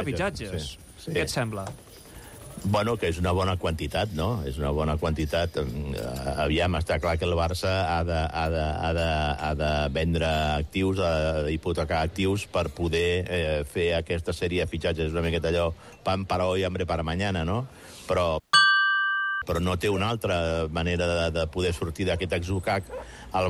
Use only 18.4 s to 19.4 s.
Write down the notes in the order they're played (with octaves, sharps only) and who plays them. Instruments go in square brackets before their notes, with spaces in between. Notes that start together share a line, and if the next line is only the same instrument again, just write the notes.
[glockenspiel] D6 G6 F#7